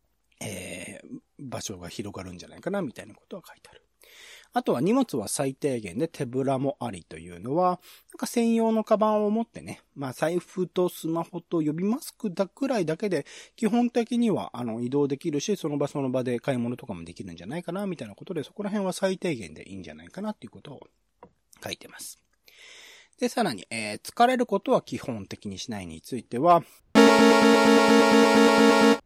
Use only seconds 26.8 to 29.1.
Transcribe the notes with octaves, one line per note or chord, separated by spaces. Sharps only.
A3 C#4 A#4